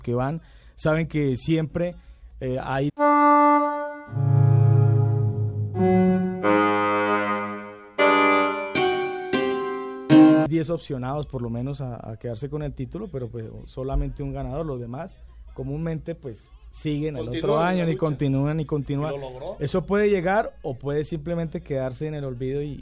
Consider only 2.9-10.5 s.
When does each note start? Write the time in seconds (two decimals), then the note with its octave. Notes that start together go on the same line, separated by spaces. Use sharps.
2.99 D4
4.10 A2 C#3
5.19 G#1
5.77 F#3
6.44 G#2
7.99 G2 G#3 D4
8.75 F#4 F#5 G5
9.33 C4 G4
10.10 D#3 C4